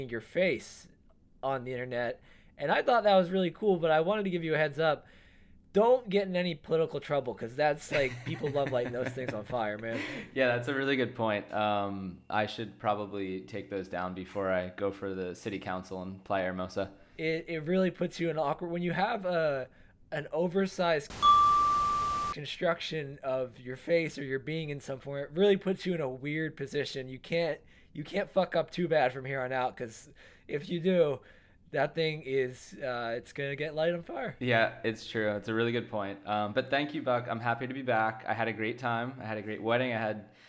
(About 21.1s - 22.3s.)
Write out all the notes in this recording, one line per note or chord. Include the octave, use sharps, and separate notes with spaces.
D6